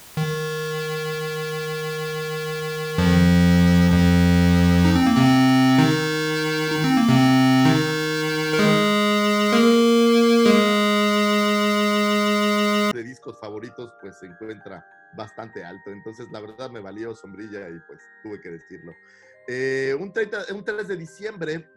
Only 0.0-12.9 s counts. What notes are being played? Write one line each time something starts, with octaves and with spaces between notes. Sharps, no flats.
D#3
F2 F3
F2 F3
D#4
C4
A#3
C3 C4
D#3 D#4
D#4
C4
A#3
C3 C4
D#3 D#4
A#4
G#3 G#4
A#3 A#4
G#3 G#4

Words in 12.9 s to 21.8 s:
de discos favoritos pues se encuentra bastante alto. Entonces la verdad me valió sombrilla y pues tuve que decirlo. Eh, un, 30 un 3 de diciembre